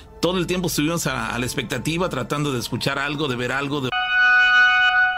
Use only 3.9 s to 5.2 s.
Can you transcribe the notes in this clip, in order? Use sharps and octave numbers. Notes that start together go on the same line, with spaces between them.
F#5 D#6 F#6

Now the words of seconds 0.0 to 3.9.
todo el tiempo estuvimos a, la expectativa tratando de escuchar algo, de ver algo, de